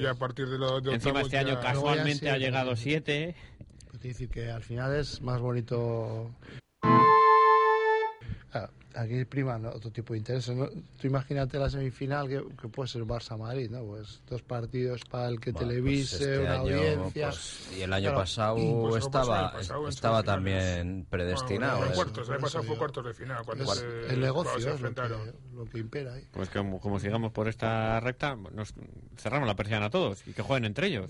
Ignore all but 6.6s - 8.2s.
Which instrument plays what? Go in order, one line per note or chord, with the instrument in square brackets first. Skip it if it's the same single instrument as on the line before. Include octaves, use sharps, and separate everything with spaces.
[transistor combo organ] B2 E3 A3 [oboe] C6
[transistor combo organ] A4